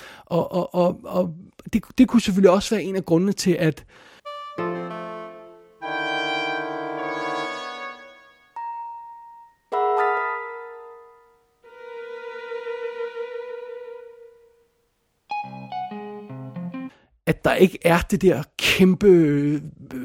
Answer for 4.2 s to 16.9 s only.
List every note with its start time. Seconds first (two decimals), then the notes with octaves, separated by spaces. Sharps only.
4.26 D5
4.58 F3 A3 A4
4.75 C4
4.90 A3
5.82 D3 D#3 E4 G5
6.97 B3 C#5
8.56 A#5
9.72 G#4 A#4 E5 F#5 B5 E6
9.97 A5 B5 D#6 F6 A6 B6
10.17 A#4
11.66 A#4 B4
15.31 G#5
15.44 C2
15.72 F#5
15.91 G#3
16.30 C3
16.56 F3
16.74 C4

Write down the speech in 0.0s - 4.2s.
Og, og, og, og det, det kunne selvfølgelig også være en af grundene til, at